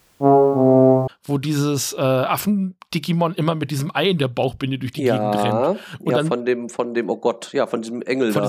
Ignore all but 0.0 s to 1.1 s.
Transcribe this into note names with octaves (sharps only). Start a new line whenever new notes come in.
C#3
C3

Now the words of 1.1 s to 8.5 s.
wo dieses äh, Affen-Digimon immer mit diesem Ei in der Bauchbinde durch die ja. Gegend rennt. Und ja, dann, von dem, von dem, oh Gott, ja, von diesem Engel von da,